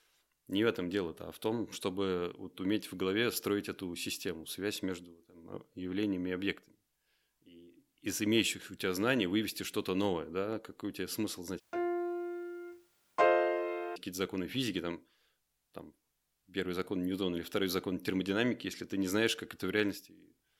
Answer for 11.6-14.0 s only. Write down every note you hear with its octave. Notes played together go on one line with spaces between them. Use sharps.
F4
F4 A4 C5 D#5 F5 C6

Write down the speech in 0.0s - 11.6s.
Не в этом дело-то, а в том, чтобы вот уметь в голове строить эту систему, связь между там, явлениями и объектами. И из имеющихся у тебя знаний вывести что-то новое, да, какой у тебя смысл знать